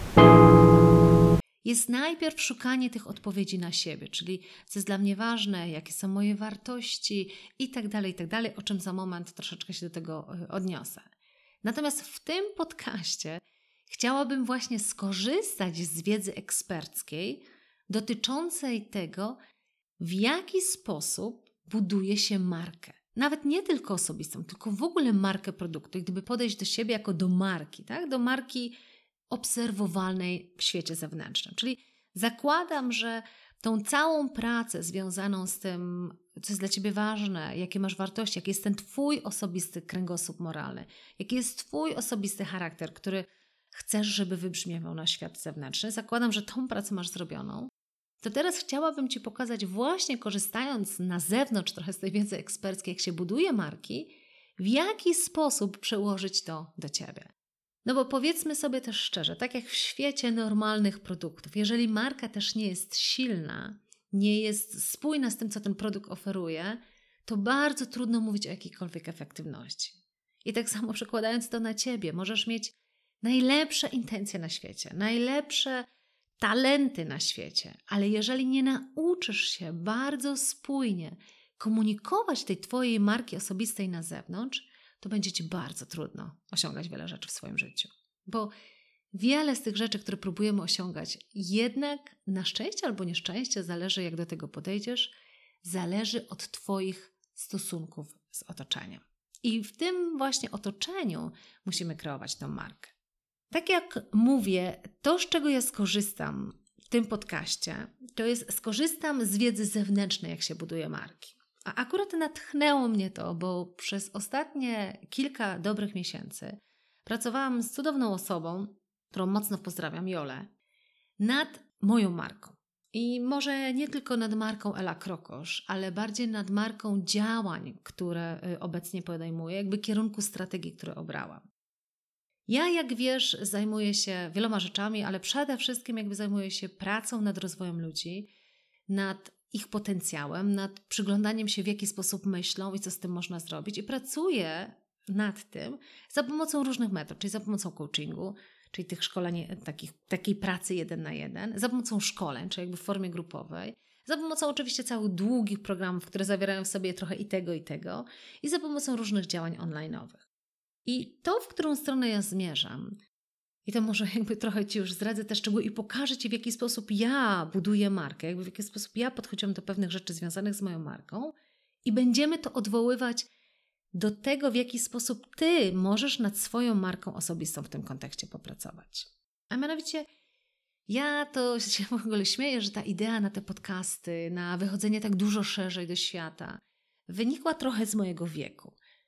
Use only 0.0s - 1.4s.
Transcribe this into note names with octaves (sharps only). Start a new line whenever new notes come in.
A#1 E3 G#4 C6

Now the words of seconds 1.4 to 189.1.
jest najpierw szukanie tych odpowiedzi na siebie, czyli co jest dla mnie ważne, jakie są moje wartości i tak dalej, i tak dalej, o czym za moment troszeczkę się do tego e, odniosę. Natomiast w tym podcaście chciałabym właśnie skorzystać z wiedzy eksperckiej dotyczącej tego, w jaki sposób buduje się markę. Nawet nie tylko osobistą, tylko w ogóle markę produktu. Gdyby podejść do siebie jako do marki, tak? do marki obserwowalnej w świecie zewnętrznym. Czyli zakładam, że tą całą pracę związaną z tym, co jest dla Ciebie ważne, jakie masz wartości, jaki jest ten Twój osobisty kręgosłup moralny, jaki jest Twój osobisty charakter, który chcesz, żeby wybrzmiewał na świat zewnętrzny. Zakładam, że tą pracę masz zrobioną. To teraz chciałabym Ci pokazać, właśnie korzystając na zewnątrz trochę z tej wiedzy eksperckiej, jak się buduje marki, w jaki sposób przełożyć to do Ciebie. No bo powiedzmy sobie też szczerze, tak jak w świecie normalnych produktów, jeżeli marka też nie jest silna, nie jest spójna z tym, co ten produkt oferuje, to bardzo trudno mówić o jakiejkolwiek efektywności. I tak samo przekładając to na Ciebie, możesz mieć najlepsze intencje na świecie, najlepsze talenty na świecie, ale jeżeli nie nauczysz się bardzo spójnie komunikować tej Twojej marki osobistej na zewnątrz, to będzie Ci bardzo trudno osiągać wiele rzeczy w swoim życiu. Bo wiele z tych rzeczy, które próbujemy osiągać, jednak na szczęście albo nieszczęście, zależy jak do tego podejdziesz, zależy od Twoich stosunków z otoczeniem. I w tym właśnie otoczeniu musimy kreować tą markę. Tak jak mówię, to z czego ja skorzystam w tym podcaście, to jest skorzystam z wiedzy zewnętrznej, jak się buduje marki. A akurat natchnęło mnie to, bo przez ostatnie kilka dobrych miesięcy pracowałam z cudowną osobą, którą mocno pozdrawiam, Jolę, nad moją marką. I może nie tylko nad marką Ela Krokosz, ale bardziej nad marką działań, które y, obecnie podejmuję, jakby kierunku strategii, które obrałam. Ja, jak wiesz, zajmuję się wieloma rzeczami, ale przede wszystkim jakby zajmuję się pracą nad rozwojem ludzi, nad ich potencjałem, nad przyglądaniem się, w jaki sposób myślą i co z tym można zrobić. I pracuję nad tym za pomocą różnych metod, czyli za pomocą coachingu, czyli tych szkoleń, takich, takiej pracy jeden na jeden, za pomocą szkoleń, czyli jakby w formie grupowej, za pomocą oczywiście całych długich programów, które zawierają w sobie trochę i tego, i tego, i za pomocą różnych działań online'owych. I to, w którą stronę ja zmierzam, i to może jakby trochę Ci już zdradzę te szczegóły i pokażę Ci, w jaki sposób ja buduję markę, jakby w jaki sposób ja podchodziłam do pewnych rzeczy związanych z moją marką i będziemy to odwoływać do tego, w jaki sposób Ty możesz nad swoją marką osobistą w tym kontekście popracować. A mianowicie, ja to się w ogóle śmieję, że ta idea na te podcasty, na wychodzenie tak dużo szerzej do świata, wynikła trochę z mojego wieku.